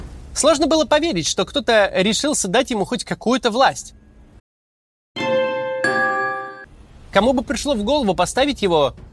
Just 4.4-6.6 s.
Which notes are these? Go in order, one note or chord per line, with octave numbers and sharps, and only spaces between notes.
C5 A5 C6
G4 G#6